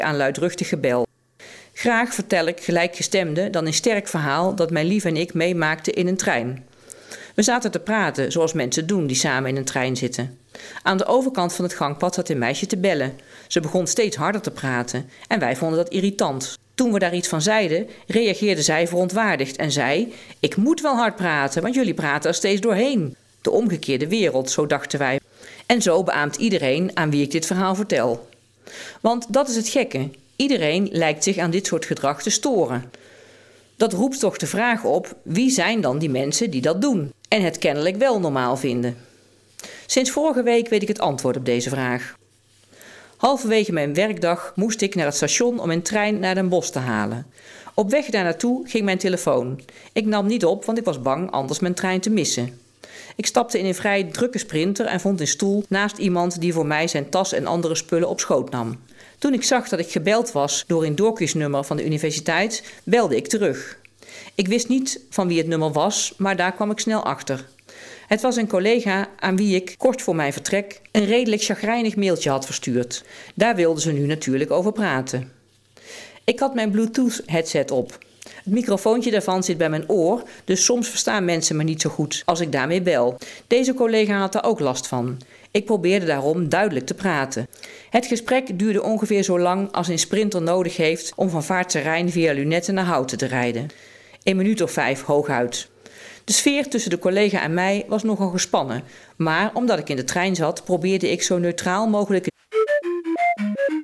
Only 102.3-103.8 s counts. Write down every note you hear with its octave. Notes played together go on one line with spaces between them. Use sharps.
A4
D5
F4
E4
F5
G#3
C#5
D#4